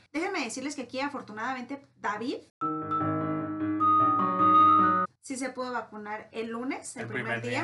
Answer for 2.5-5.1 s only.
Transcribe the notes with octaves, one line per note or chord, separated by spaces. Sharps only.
D#3 E6
G#2
E6
G#1
G#2
G#2
G#2
G#2 D#6
A#1
F#3 C#6
G#2 D#6
G#2 D#6
E6
F#3 F#6